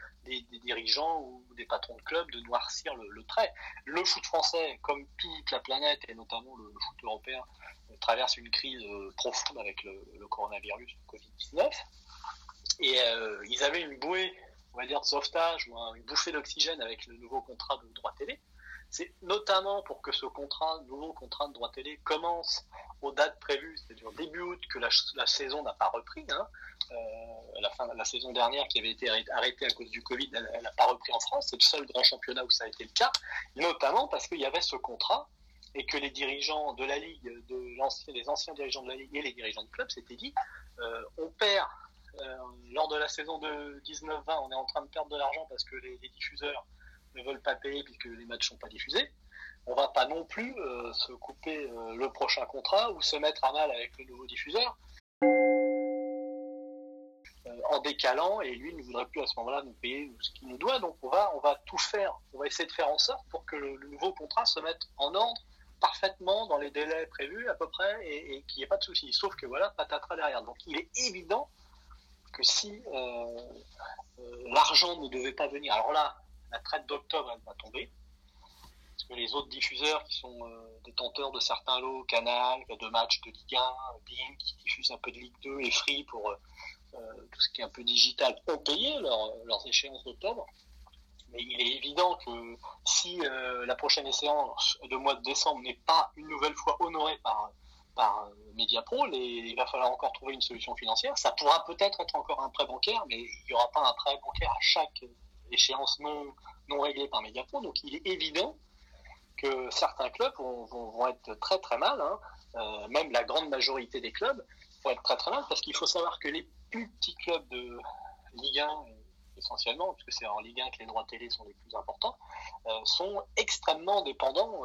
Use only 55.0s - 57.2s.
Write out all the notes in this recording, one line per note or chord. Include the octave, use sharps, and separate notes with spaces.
D4 C5 F#5 C7